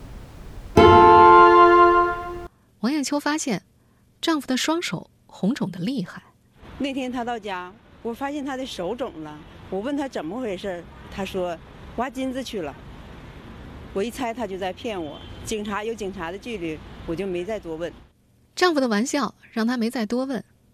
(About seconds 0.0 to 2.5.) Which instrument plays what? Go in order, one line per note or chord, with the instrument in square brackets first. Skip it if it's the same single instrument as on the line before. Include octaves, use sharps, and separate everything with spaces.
[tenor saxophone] F4 [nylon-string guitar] A4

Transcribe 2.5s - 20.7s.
王艳秋发现丈夫的双手红肿的厉害。那天他到家，我发现他的手肿了。我问他怎么回事，他说挖金子去了。我一猜他就在骗我。警察有警察的纪律，我就没再多问。丈夫的玩笑让她没再多问，